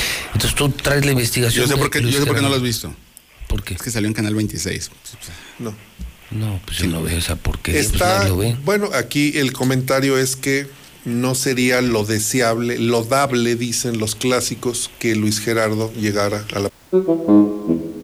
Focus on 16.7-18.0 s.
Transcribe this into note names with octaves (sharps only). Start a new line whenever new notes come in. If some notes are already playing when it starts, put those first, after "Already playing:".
F#3
E3
G#2
E2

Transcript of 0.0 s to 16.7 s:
Entonces tú traes la investigación. Yo sé por qué, Luis yo sé por qué no lo has visto. ¿Por qué? Es que salió en Canal 26. No. No, pues yo no veo esa porquería. pues Está, nadie lo ve. bueno, aquí el comentario es que no sería lo deseable, lo dable, dicen los clásicos, que Luis Gerardo llegara a la